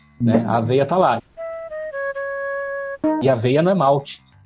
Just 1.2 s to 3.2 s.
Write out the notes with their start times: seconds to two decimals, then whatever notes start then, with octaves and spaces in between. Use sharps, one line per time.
1.37 E5
1.70 D#5
1.92 C#5
2.15 C#5
3.04 D#4 D#5